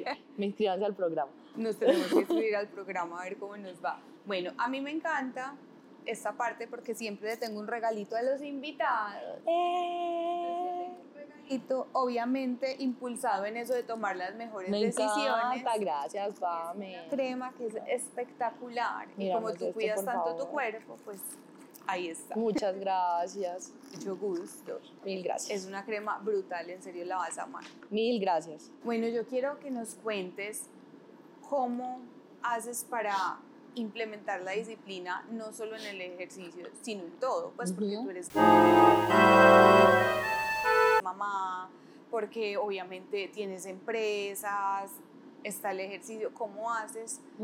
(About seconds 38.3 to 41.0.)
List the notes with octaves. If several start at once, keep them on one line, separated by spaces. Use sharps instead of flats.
A2 F3 D#4 G#4
A2 G3 F#4 C5 E5 G6
D#5
A5
A4 B4 A5